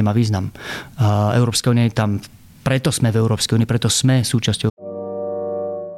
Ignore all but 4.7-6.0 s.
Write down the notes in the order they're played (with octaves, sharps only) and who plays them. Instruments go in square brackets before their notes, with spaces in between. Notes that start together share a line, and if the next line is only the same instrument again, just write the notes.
[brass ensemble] G2 F3 A#3 F#4 A#4 D5